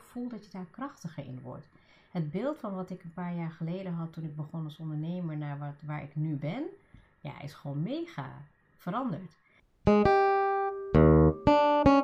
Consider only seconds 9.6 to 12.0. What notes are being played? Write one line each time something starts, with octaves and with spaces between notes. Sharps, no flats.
G#3
G4
D#2
D4
C#4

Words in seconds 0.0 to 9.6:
voelt dat je daar krachtiger in wordt. Het beeld van wat ik een paar jaar geleden had toen ik begon als ondernemer naar wat, waar ik nu ben, ja, is gewoon mega veranderd.